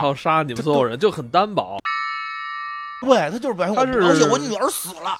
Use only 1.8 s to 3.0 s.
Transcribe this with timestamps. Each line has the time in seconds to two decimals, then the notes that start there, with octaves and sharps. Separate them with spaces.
1.85 D6 E6 A6 A#6 C#7